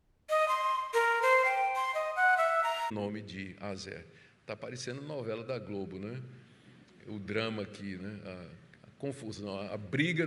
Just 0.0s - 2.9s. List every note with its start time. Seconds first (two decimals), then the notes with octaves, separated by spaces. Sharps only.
0.30 D#5
0.49 C6
0.94 A#4
1.22 C5
1.45 G5
1.76 C6
1.95 D#5
2.16 F#5
2.38 E5
2.64 A#5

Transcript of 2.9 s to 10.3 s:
nome de Azer. Está parecendo novela da Globo, né? O drama aqui, né? A, a confusão, a, a briga